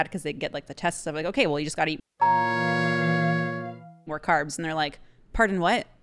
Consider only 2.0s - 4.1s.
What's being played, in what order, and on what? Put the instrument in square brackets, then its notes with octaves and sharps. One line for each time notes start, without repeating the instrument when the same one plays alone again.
[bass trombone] A#2 [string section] E3 F5 [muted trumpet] C#5 [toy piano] A#5